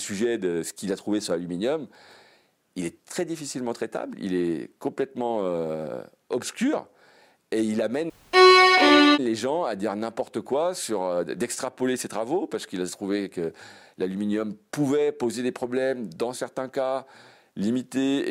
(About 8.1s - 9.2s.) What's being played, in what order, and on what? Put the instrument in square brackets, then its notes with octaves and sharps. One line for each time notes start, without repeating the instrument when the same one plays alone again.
[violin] F#4
D4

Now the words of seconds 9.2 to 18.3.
les gens à dire n'importe quoi, sur euh, d'extrapoler ses travaux, parce qu'il a trouvé que l'aluminium pouvait poser des problèmes, dans certains cas limités,